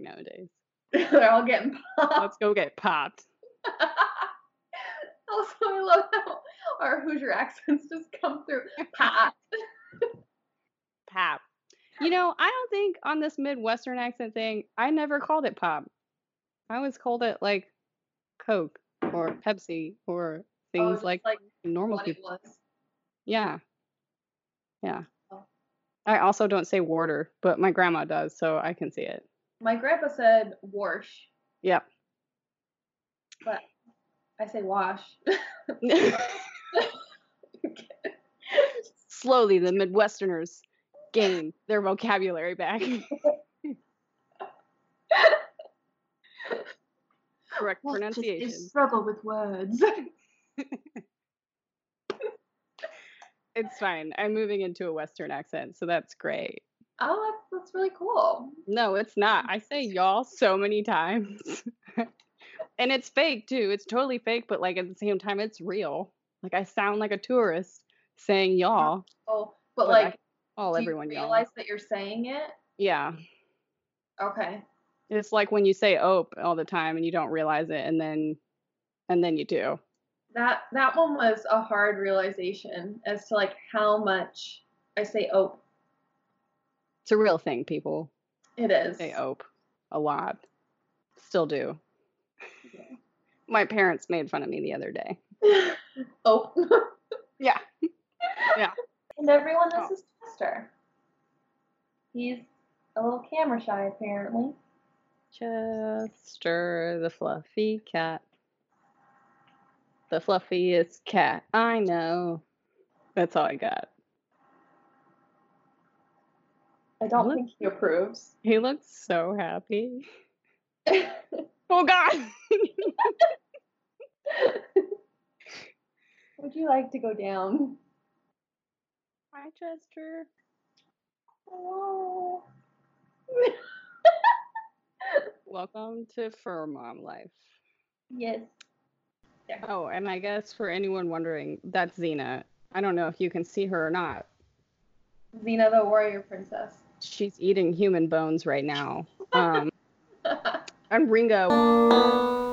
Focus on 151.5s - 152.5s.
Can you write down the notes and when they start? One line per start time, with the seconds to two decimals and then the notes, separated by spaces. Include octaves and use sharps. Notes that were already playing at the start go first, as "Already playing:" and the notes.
Already playing: A#3 D4
151.91 B3